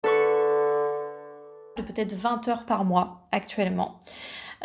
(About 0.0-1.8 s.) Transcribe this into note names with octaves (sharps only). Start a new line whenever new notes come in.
D3 A4 B4 C#6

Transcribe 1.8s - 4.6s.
de peut-être 20 heures par mois actuellement.